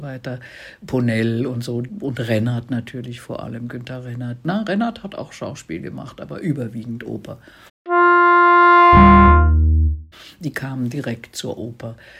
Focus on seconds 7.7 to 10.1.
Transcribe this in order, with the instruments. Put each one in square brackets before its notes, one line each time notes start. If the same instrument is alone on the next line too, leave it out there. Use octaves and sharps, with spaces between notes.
[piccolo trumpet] F4
[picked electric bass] D1 G3
D#2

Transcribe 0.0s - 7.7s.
weiter, Ponell und so und Rennert natürlich vor allem, Günther Rennert. Na, Rennert hat auch Schauspiel gemacht, aber überwiegend Oper